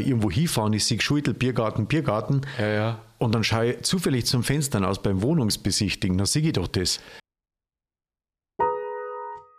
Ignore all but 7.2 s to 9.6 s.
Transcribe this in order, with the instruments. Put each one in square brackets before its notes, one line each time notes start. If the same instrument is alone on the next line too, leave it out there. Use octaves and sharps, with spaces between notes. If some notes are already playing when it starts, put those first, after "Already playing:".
[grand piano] G#4 B4 A#5 D#6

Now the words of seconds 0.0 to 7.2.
irgendwo hinfahre und ich sehe Schultel, Biergarten, Biergarten, ja, ja. und dann schaue ich zufällig zum Fenster aus beim Wohnungsbesichtigen, dann sehe ich doch das.